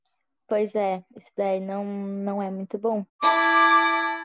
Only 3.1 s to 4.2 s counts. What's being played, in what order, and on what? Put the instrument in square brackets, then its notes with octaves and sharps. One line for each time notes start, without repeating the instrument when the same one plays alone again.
[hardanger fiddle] E4 A5 [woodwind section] D6